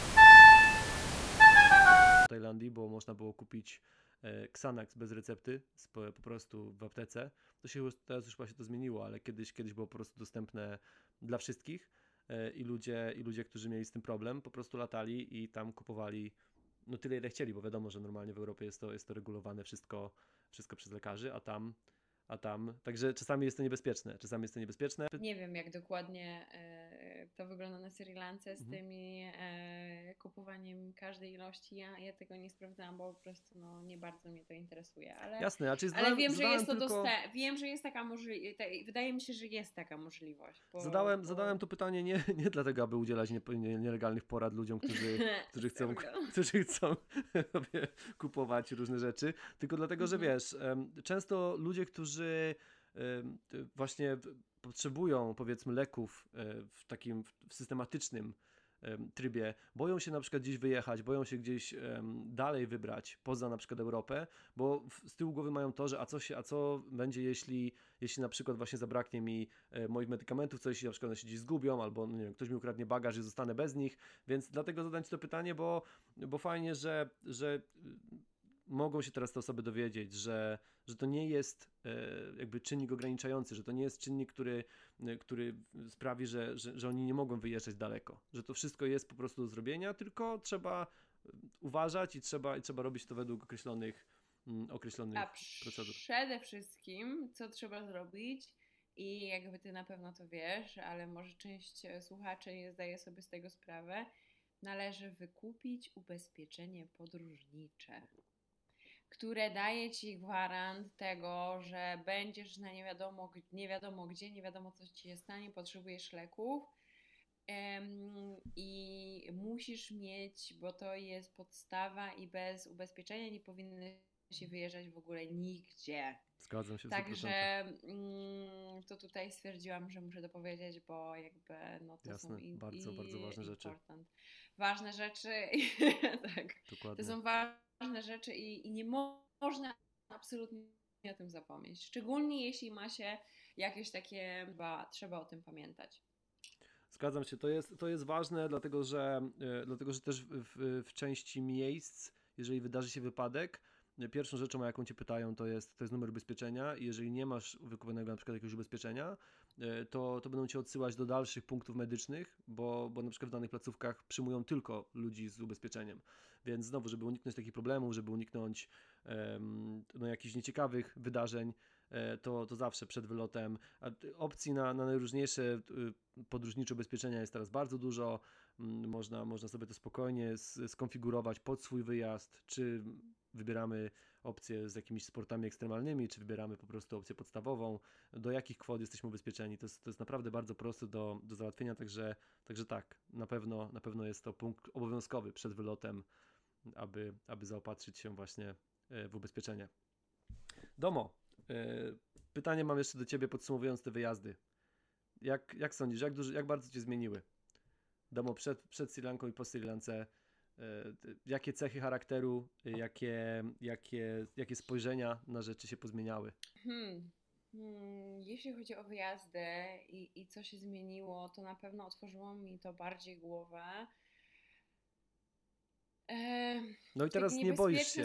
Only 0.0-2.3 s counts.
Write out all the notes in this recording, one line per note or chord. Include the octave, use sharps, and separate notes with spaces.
A5
A5
G#5
G5
F#5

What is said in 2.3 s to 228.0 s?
Tajlandii, bo można było kupić e, Xanax bez recepty, po, prostu w aptece. To się teraz już właśnie to zmieniło, ale kiedyś, kiedyś było po prostu dostępne dla wszystkich i ludzie, i ludzie, którzy mieli z tym problem, po prostu latali i tam kupowali no tyle, ile chcieli, bo wiadomo, że normalnie w Europie jest to, jest to regulowane wszystko, wszystko przez lekarzy, a tam a tam. Także czasami jest to niebezpieczne. Czasami jest to niebezpieczne. Nie wiem, jak dokładnie e, to wygląda na Sri Lance z mhm. tymi e, kupowaniem każdej ilości. Ja, ja tego nie sprawdzałam, bo po prostu no, nie bardzo mnie to interesuje. Ale, Jasne, a czy ale wiem, że jest to tylko... dostępne. Wiem, że jest taka możliwość. Wydaje mi się, że jest taka możliwość. Bo, zadałem, bo... zadałem to pytanie nie, nie dlatego, aby udzielać nie, nie, nielegalnych porad ludziom, którzy, którzy chcą, którzy chcą kupować różne rzeczy, tylko dlatego, że mhm. wiesz, często ludzie, którzy którzy właśnie potrzebują powiedzmy leków e, w takim w systematycznym trybie, boją się na przykład gdzieś wyjechać, boją się gdzieś dalej wybrać poza na przykład Europę, bo z tyłu głowy mają to, że a co, się, a co będzie, jeśli, jeśli na przykład właśnie zabraknie mi e, moich medykamentów, co jeśli na przykład one się gdzieś zgubią, albo nie wiem, ktoś mi ukradnie bagaż i zostanę bez nich, więc dlatego zadać to pytanie, bo, bo fajnie, że, że mogą się teraz te osoby dowiedzieć, że, że to nie jest e, jakby czynnik ograniczający, że to nie jest czynnik, który, e, który sprawi, że, że, że oni nie mogą wyjeżdżać daleko, że to wszystko jest po prostu do zrobienia, tylko trzeba e, uważać i trzeba, i trzeba robić to według określonych, mm, określonych A procedur. Przede wszystkim, co trzeba zrobić, i jakby ty na pewno to wiesz, ale może część słuchaczy nie zdaje sobie z tego sprawę, należy wykupić ubezpieczenie podróżnicze które daje ci gwarant tego, że będziesz na nie wiadomo, nie wiadomo gdzie, nie wiadomo co ci się stanie, potrzebujesz leków i musisz mieć, bo to jest podstawa i bez ubezpieczenia nie powinny się wyjeżdżać w ogóle nigdzie. Zgadzam się. Także mm, to tutaj stwierdziłam, że muszę to powiedzieć, bo jakby no to Jasne, są i, bardzo, i, bardzo ważne rzeczy. Ważne rzeczy, tak. Dokładnie. To są ważne ważne rzeczy i, i nie mo można absolutnie o tym zapomnieć. Szczególnie jeśli ma się jakieś takie, chyba trzeba o tym pamiętać. Zgadzam się, to jest, to jest ważne, dlatego że, yy, dlatego, że też w, w, w części miejsc, jeżeli wydarzy się wypadek, Pierwszą rzeczą, o jaką cię pytają, to jest, to jest numer ubezpieczenia i jeżeli nie masz wykupionego na przykład jakiegoś ubezpieczenia, e, to, to będą cię odsyłać do dalszych punktów medycznych, bo, bo na przykład w danych placówkach przyjmują tylko ludzi z ubezpieczeniem. Więc znowu, żeby uniknąć takich problemów, żeby uniknąć um, no, jakichś nieciekawych wydarzeń, e, to, to zawsze przed wylotem. Opcji na, na najróżniejsze y, podróżnicze ubezpieczenia jest teraz bardzo dużo. Mm, można, można sobie to spokojnie skonfigurować pod swój wyjazd, czy wybieramy opcję z jakimiś sportami ekstremalnymi, czy wybieramy po prostu opcję podstawową, do jakich kwot jesteśmy ubezpieczeni. To jest, to jest naprawdę bardzo proste do, do załatwienia, także, także tak, na pewno, na pewno jest to punkt obowiązkowy przed wylotem, aby, aby zaopatrzyć się właśnie e, w ubezpieczenie. Domo, e, pytanie mam jeszcze do Ciebie podsumowując te wyjazdy. Jak, jak sądzisz, jak, duży, jak bardzo Cię zmieniły? domu przed, przed Sri Lanką i po Sri Lance, jakie cechy charakteru, jakie, jakie, jakie spojrzenia na rzeczy się pozmieniały? Hmm. Hmm, jeśli chodzi o wyjazdy i, i co się zmieniło, to na pewno otworzyło mi to bardziej głowę. no i teraz nie boisz się.